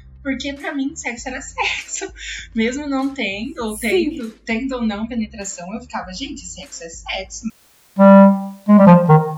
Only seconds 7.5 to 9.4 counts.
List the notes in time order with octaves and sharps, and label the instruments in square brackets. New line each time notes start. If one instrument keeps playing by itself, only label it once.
[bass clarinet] G3
G#3
G3
F3
D#3